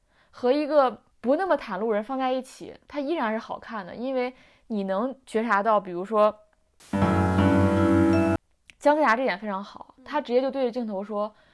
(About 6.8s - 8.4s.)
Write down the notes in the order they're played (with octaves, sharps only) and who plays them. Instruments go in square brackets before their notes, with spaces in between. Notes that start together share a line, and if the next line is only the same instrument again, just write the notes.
[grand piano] G2
[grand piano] F#2 A2 [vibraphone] E4
[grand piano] G2 [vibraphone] C#4
[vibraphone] E4
E5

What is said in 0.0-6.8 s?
和一个不那么袒露人放在一起，它依然是好看的，因为你能觉察到，比如说